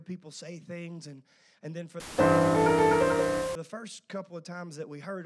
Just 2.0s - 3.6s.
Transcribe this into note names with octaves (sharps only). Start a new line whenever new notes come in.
A1 G2 E3 C5
A4
A#4
A4
A#4
C5
A#4
C5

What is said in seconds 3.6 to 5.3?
the first couple of times that we heard